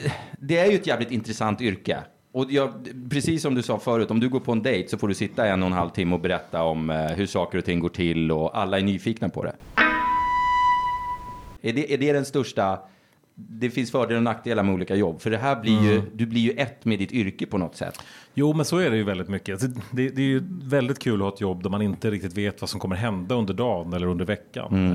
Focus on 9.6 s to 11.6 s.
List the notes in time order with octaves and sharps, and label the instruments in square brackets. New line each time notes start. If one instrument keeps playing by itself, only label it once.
[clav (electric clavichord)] A3 B3 D#4 [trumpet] B5